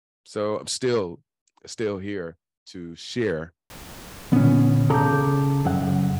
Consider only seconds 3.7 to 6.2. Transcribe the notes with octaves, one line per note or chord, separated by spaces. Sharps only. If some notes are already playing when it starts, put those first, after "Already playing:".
A#2 D3 D#3 B3 C#4
C#3 A4 A5 A#5 D6 G6
F#2 C#3 F#5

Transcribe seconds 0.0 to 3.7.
So I'm still, still here to share